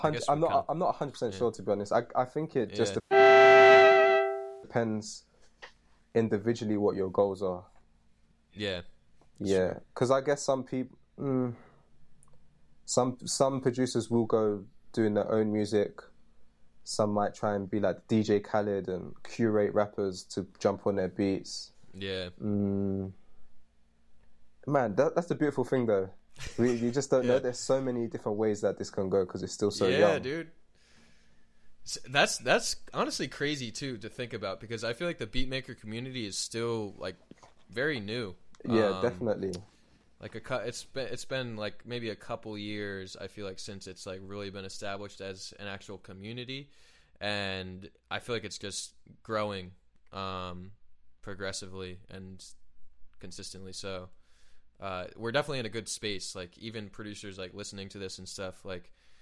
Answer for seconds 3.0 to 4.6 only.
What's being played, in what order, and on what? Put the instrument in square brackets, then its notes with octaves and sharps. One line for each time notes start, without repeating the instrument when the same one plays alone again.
[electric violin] G4 E5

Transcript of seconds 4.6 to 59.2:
depends individually what your goals are. Yeah, Yeah, because I guess some people, mm, some some producers will go doing their own music. Some might try and be like DJ Khaled and curate rappers to jump on their beats. yeah, Mm. Man, that, that's the beautiful thing, though. We, you just don't know. There's so many different ways that this can go because it's still so yeah, young. dude. That's that's honestly crazy too to think about because I feel like the beatmaker community is still like very new. Yeah, Um, definitely. like a it's been it's been like maybe a couple years i feel like since it's like really been established as an actual community and i feel like it's just growing um progressively and consistently so uh we're definitely in a good space like even producers like listening to this and stuff like